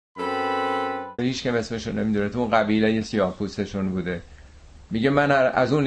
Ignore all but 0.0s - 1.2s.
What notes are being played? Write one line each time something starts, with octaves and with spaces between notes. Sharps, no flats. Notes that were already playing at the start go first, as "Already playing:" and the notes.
F#2 C4 A4 B4 B5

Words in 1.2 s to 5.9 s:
هیچ که اسمشو نمی‌دونه تو اون قبیله سیاه پوستشون بوده. میگه من از اون